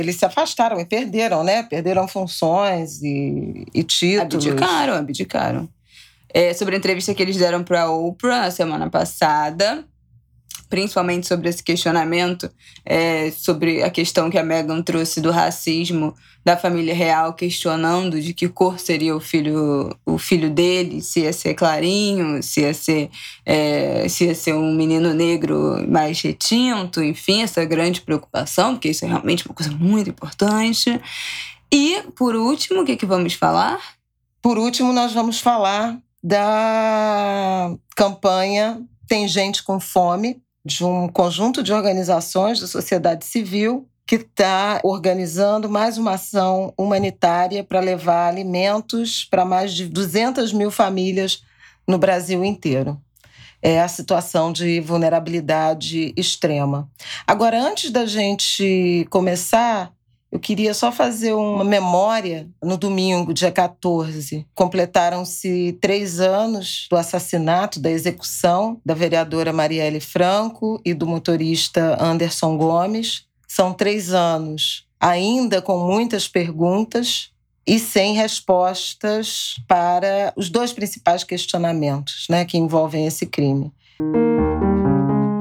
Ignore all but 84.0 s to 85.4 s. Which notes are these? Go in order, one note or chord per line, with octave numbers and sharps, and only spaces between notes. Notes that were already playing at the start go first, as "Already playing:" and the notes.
Already playing: D#3
A#3
D#2
G3
C#3
G#3